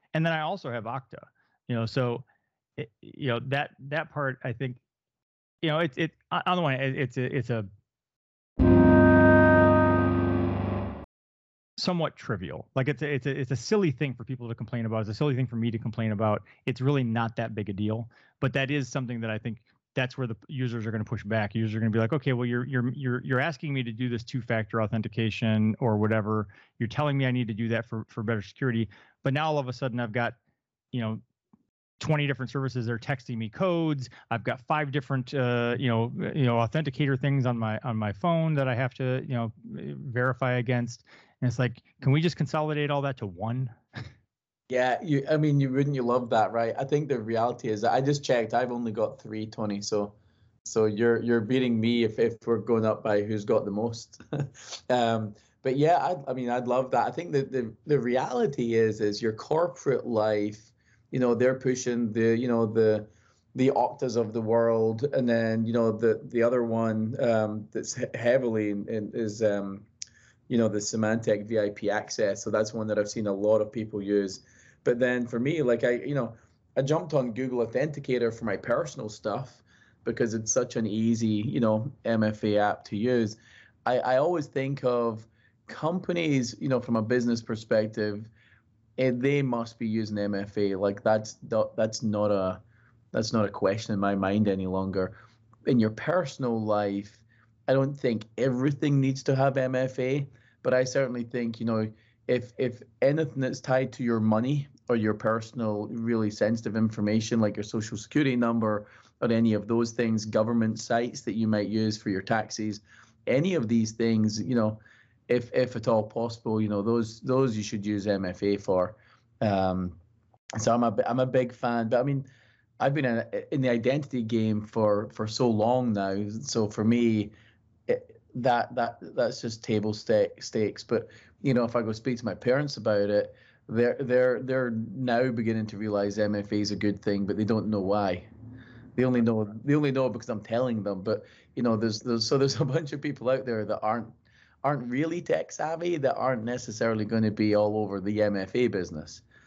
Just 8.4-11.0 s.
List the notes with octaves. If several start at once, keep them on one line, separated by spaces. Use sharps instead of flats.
D2 G2 F3 C4 D#4 F4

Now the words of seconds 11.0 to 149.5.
somewhat trivial. Like it's a, it's a it's a silly thing for people to complain about. It's a silly thing for me to complain about. It's really not that big a deal, but that is something that I think that's where the users are going to push back. Users are going to be like, okay, well, you're you're you're you're asking me to do this two-factor authentication or whatever. You're telling me I need to do that for for better security, but now all of a sudden I've got, you know, 20 different services are texting me codes i've got five different uh, you know you know authenticator things on my on my phone that i have to you know verify against and it's like can we just consolidate all that to one? Yeah you i mean you wouldn't you love that right? I think the reality is i just checked i've only got 320 so so you're you're beating me if, if we're going up by who's got the most. Um, but yeah I, I mean i'd love that. I think that the, the reality is is your corporate life you know they're pushing the you know the the Oktas of the world, and then you know the the other one um, that's heavily in, in, is um, you know the Symantec VIP access. So that's one that I've seen a lot of people use. But then for me, like I you know I jumped on Google Authenticator for my personal stuff because it's such an easy you know MFA app to use. I, I always think of companies you know from a business perspective and they must be using MFA. Like that's that's not a that's not a question in my mind any longer. In your personal life, I don't think everything needs to have MFA, but I certainly think you know if if anything that's tied to your money or your personal really sensitive information like your social security number or any of those things government sites that you might use for your taxes any of these things you know if if at all possible, you know those those you should use MFA for. Um, so I'm a I'm a big fan, but I mean, I've been in, in the identity game for for so long now. So for me, that that that's just table stakes. But you know, if I go speak to my parents about it, they're they're they're now beginning to realize MFA is a good thing, but they don't know why. They only know they only know because I'm telling them. But you know, there's there's so there's a bunch of people out there that aren't aren't really tech savvy that aren't necessarily going to be all over the MFA business.